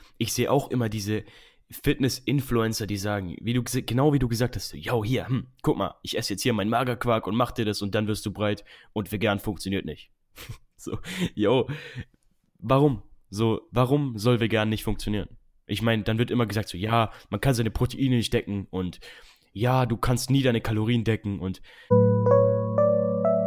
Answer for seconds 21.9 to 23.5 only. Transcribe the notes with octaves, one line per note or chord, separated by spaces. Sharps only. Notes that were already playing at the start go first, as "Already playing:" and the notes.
Already playing: A2 F#3 A3 B4
B4
C#5
D5
E5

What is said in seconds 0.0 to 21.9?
ich sehe auch immer diese Fitness-Influencer, die sagen, wie du genau wie du gesagt hast, yo, hier, hm, guck mal, ich esse jetzt hier meinen Magerquark und mach dir das und dann wirst du breit und vegan funktioniert nicht. so, yo, warum? So, warum soll vegan nicht funktionieren? Ich meine, dann wird immer gesagt so, ja, man kann seine Proteine nicht decken und ja, du kannst nie deine Kalorien decken und